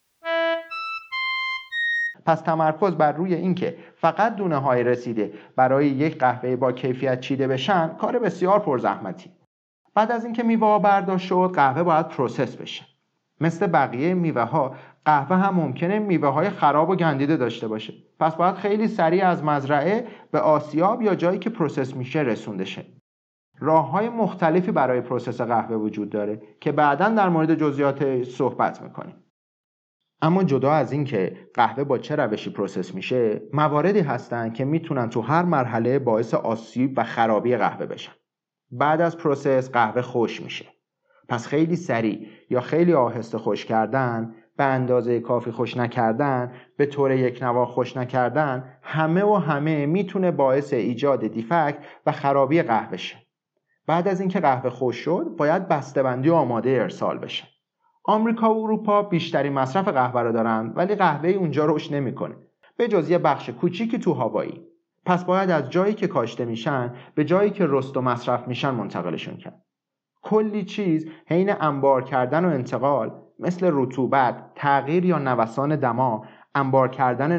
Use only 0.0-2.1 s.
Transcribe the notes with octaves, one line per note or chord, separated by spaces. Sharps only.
E4
E6
C6
A#6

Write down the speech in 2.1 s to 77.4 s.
پس تمرکز بر روی اینکه فقط دونه های رسیده برای یک قهوه با کیفیت چیده بشن کار بسیار پرزحمتیه. بعد از اینکه میوه برداشت شد قهوه باید process بشه. مثل بقیه میوه ها قهوه هم ممکنه میوه های خراب و گندیده داشته باشه. پس باید خیلی سریع از مزرعه به آسیاب یا جایی که process میشه رسونده شه. راه های مختلفی برای process قهوه وجود داره که بعدا در مورد جزئیات صحبت می‌کنیم. اما جدا از اینکه قهوه با چه روشی process میشه مواردی هستن که می‌تونن تو هر مرحله باعث آسیب و خرابی قهوه بشن. بعد از process قهوه خشک میشه. پس خیلی سریع یا خیلی آهسته خشک کردن به اندازه کافی خشک نکردن به طور یکنواخت خشک نکردن همه و همه می‌تونه باعث ایجاد defect و خرابی قهوه شه. بعد از اینکه قهوه خوش شد باید بسته‌بندی و آماده ارسال بشه. آمریکا و اروپا بیشترین مصرف قهوه رو دارن ولی قهوه اونجا رشد نمی‌کنه. به جز یه بخش کوچیکی تو هوایی پس باید از جایی که کاشته میشن به جایی که رست و مصرف میشن منتقلشون کرد. کلی چیز حین انبار کردن و انتقال مثل رطوبت، تغییر یا نوسان دما، انبار کردن